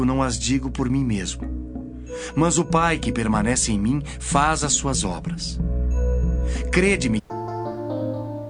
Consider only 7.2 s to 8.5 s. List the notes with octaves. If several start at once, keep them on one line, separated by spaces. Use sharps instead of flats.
A2 F4 A4
F4 A4
A2 D4 F4
C4 D#4
A2
D4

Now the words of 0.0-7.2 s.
não as digo por mim mesmo. Mas o Pai que permanece em mim faz as suas obras. Crede-me